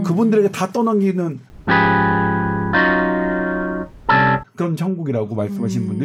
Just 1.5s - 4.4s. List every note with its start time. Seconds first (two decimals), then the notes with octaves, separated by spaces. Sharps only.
1.67 G#2 F3 C#4 G4 G#4 B4
2.73 F#3 C#4 D#4 F4
4.09 C2 C3 G3 C#4 A4